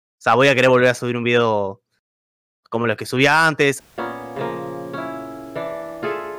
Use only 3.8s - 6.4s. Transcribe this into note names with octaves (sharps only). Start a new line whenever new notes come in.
A#2 A#3 B3 C#4
C#3 F3 A#3
C#4 E4
E3 D4
F4 G#4 A4 E5